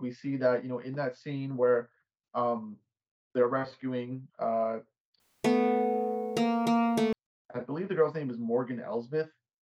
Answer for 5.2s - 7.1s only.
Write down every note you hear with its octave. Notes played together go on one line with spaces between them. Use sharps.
A3 B3
A#3
A#3
A3